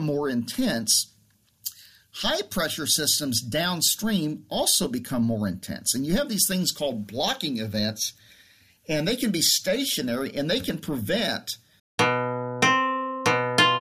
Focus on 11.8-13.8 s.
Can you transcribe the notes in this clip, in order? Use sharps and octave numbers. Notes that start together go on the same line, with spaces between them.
B2
C4
B2
F4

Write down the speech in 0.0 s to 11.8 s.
more intense, high pressure systems downstream also become more intense. And you have these things called blocking events, and they can be stationary and they can prevent